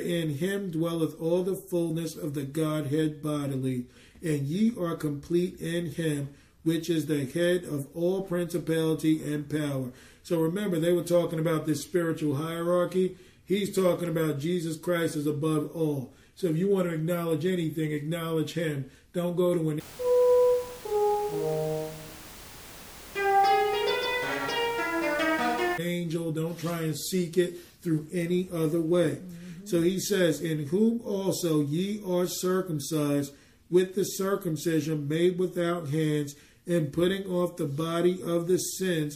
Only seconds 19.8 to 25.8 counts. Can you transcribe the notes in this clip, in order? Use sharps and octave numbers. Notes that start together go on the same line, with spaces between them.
B4
G#4
D#3
G4
G#4
A#4
B4
B4
C3
A#4
E4
D4
D#4
A#3
F4